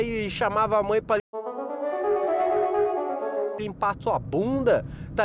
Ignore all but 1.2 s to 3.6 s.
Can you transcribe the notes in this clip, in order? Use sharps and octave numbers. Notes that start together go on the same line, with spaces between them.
A3
B3
C#4
D4 C#5
D4 D5
F#4
G#4
F#4
D5
E4 E5
F#4
G#4
F#4
G#4
F#4
D4
C#4
A3 C#5
G#3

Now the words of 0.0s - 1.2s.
e chamava a mãe para